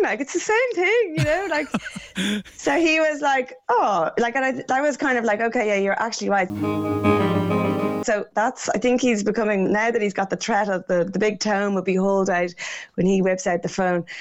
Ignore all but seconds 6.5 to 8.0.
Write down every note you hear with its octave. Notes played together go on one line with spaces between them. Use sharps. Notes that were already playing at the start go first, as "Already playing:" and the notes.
Already playing: G#2
D#3 G#3
D#3
G#2 G#3
G#2 G#3
F3 G3
G#2 G3
G#3 C4
D#3 G3
G3 G#3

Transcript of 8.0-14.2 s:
So that's, I think he's becoming now that he's got the threat of the the big tone will be hold out when he whips out the phone.